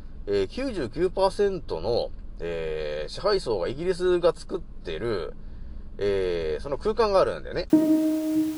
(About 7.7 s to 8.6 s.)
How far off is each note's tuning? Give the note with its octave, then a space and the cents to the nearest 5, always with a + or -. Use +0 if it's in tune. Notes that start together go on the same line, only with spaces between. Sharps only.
D#4 +10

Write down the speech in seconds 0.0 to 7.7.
えー99%の、えー、支配層がイギリスが作ってる、えー、その空間があるんだよね。